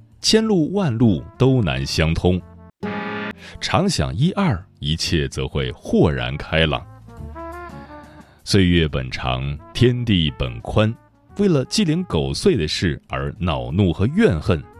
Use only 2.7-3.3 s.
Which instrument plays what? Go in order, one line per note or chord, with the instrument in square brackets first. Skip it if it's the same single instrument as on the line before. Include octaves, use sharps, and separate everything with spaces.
[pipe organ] A2 F3 A#3 C#4 [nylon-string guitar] G#3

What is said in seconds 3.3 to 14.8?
常想一二，一切则会豁然开朗。岁月本长，天地本宽，为了鸡零狗碎的事而恼怒和怨恨，